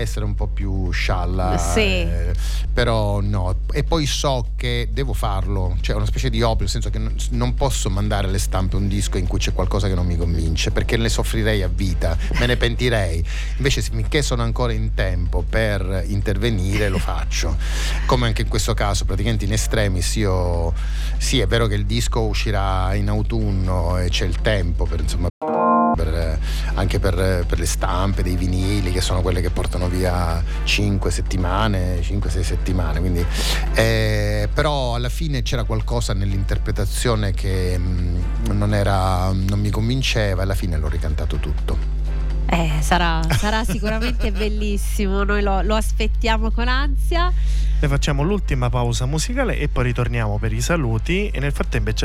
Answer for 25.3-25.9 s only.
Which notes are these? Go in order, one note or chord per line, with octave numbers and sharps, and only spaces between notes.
D#3
A#2
F3